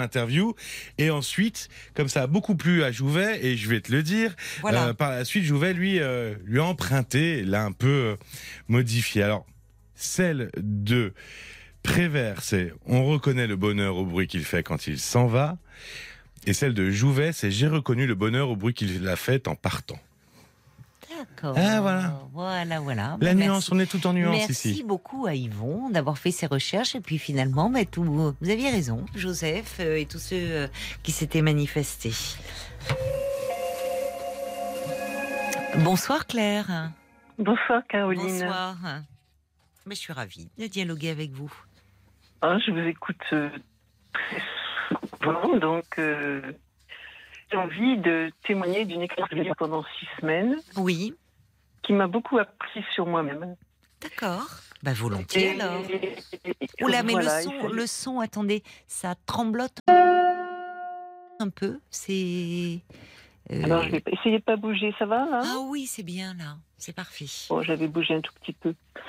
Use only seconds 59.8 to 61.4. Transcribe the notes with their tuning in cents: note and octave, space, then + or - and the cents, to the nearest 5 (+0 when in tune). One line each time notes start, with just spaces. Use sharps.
F4 +40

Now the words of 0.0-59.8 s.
en interview et ensuite, comme ça a beaucoup plu à Jouvet et je vais te le dire, Voilà. euh, par la suite Jouvet lui euh, lui a emprunté, l'a un peu modifié. Alors celle de Prévert, c'est on reconnaît le bonheur au bruit qu'il fait quand il s'en va, et celle de Jouvet, c'est j'ai reconnu le bonheur au bruit qu'il a fait en partant. D'accord. Ah, voilà. Voilà, voilà. La Ben, nuance, merci. on est tout en nuance Merci ici. beaucoup à Yvon d'avoir fait ses recherches et puis finalement, ben, tout, vous aviez raison, Joseph euh, et tous ceux euh, qui s'étaient manifestés. Bonsoir Claire. Bonsoir Caroline. Bonsoir. Mais je suis ravie de dialoguer avec vous. Ah, je vous écoute euh, très souvent, donc euh, envie de témoigner d'une expérience que j'ai pendant six semaines Oui, qui m'a beaucoup appris sur moi-même. d'accord. Bah volontiers Et- alors. et- et- Oula, mais voilà, le son, s'agit- le son, attendez, ça tremblote